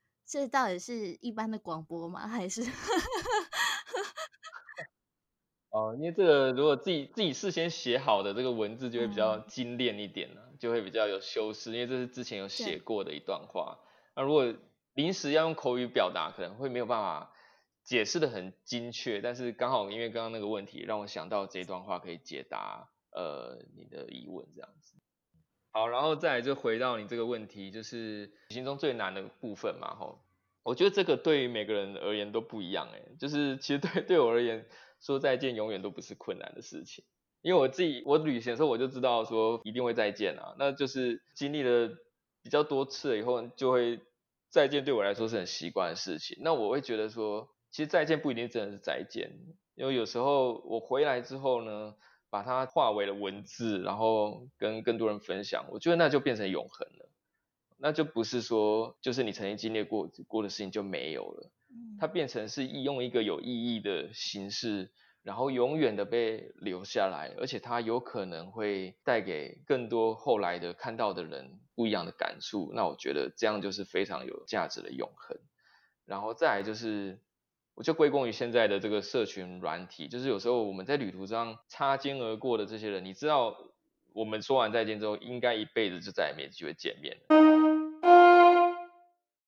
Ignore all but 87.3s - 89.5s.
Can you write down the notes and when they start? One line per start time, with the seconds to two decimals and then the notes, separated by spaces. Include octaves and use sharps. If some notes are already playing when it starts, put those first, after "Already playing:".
Already playing: D#4
88.04 F4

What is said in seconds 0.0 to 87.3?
这到底是一般的广播吗？还是？哦，因为这个如果自己自己事先写好的这个文字就会比较精炼一点呢，就会比较有修饰，因为这是之前有写过的一段话。那如果临时要用口语表达，可能会没有办法解释的很精确。但是刚好因为刚刚那个问题，让我想到这段话可以解答呃你的疑问这样子。好，然后再就回到你这个问题，就是旅行中最难的部分嘛，吼。我觉得这个对于每个人而言都不一样，诶，就是其实对对我而言。说再见永远都不是困难的事情，因为我自己我旅行的时候我就知道说一定会再见啊，那就是经历了比较多次了以后，就会再见对我来说是很习惯的事情。那我会觉得说，其实再见不一定真的是再见，因为有时候我回来之后呢，把它化为了文字，然后跟更多人分享，我觉得那就变成永恒了，那就不是说就是你曾经经历过过的事情就没有了。它变成是用一个有意义的形式，然后永远的被留下来，而且它有可能会带给更多后来的看到的人不一样的感触。那我觉得这样就是非常有价值的永恒。然后再来就是，我就归功于现在的这个社群软体，就是有时候我们在旅途上擦肩而过的这些人，你知道，我们说完再见之后，应该一辈子就再也没机会见面了。